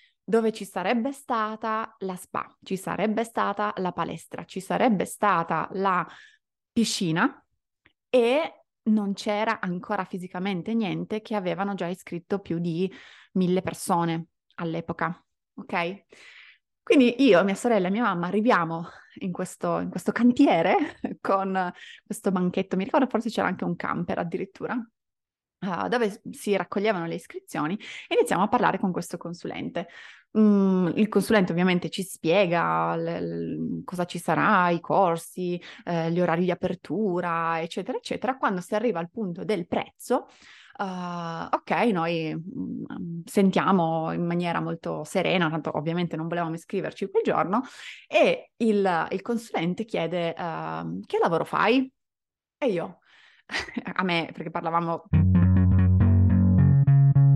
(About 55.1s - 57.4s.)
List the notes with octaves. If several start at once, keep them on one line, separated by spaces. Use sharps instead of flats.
F#2 D#3
F3
F#2
F#3
F#2
F#3
F#2 A#3
F#2
C#3
C#3
C#3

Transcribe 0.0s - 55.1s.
dove ci sarebbe stata la spa, ci sarebbe stata la palestra, ci sarebbe stata la piscina e non c'era ancora fisicamente niente che avevano già iscritto più di mille persone all'epoca, ok? Quindi io, mia sorella e mia mamma arriviamo in questo, in questo cantiere con questo banchetto, mi ricordo forse c'era anche un camper addirittura, uh, dove si raccoglievano le iscrizioni e iniziamo a parlare con questo consulente. Mm, il consulente ovviamente ci spiega l- l- cosa ci sarà, i corsi, eh, gli orari di apertura, eccetera, eccetera. Quando si arriva al punto del prezzo, Uh, ok, noi um, sentiamo in maniera molto serena, tanto ovviamente non volevamo iscriverci quel giorno, e il, il consulente chiede uh, che lavoro fai? E io, a me, perché parlavamo